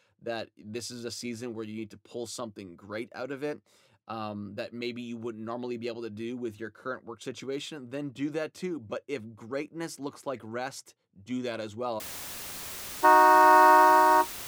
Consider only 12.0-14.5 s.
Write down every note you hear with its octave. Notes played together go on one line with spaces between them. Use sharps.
D#4 F#4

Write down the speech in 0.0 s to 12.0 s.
that this is a season where you need to pull something great out of it um, that maybe you wouldn't normally be able to do with your current work situation, then do that too. But if greatness looks like rest, do that as well.